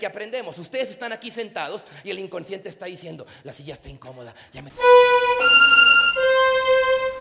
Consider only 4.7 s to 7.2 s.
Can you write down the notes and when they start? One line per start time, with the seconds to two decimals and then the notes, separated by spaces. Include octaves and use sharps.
4.81 B4
5.42 F6
6.19 C5